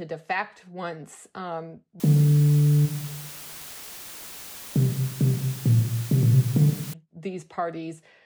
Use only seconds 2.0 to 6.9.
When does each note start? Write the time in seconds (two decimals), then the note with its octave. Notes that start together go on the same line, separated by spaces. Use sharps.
2.04 D3
4.76 C3
5.21 C3
5.66 A#2
6.11 C3
6.23 A#2
6.33 C3
6.56 D3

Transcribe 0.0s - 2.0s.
defect once um,